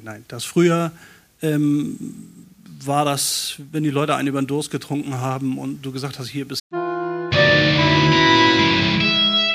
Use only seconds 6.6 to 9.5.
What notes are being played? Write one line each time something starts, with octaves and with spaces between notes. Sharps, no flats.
E3 F4
D2 B2 D#3 F3 D#4 D5
B2 C#4 E4 B5
F4 A#5
F3 G#3
G#3 E5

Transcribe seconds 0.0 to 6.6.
nein. Das früher ähm, war das, wenn die Leute einen über den Durst getrunken haben und du gesagt hast, hier bis